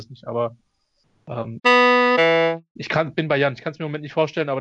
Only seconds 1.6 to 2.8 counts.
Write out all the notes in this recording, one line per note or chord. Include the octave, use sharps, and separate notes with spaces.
B3
E3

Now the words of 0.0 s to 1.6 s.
es nicht. Aber ähm,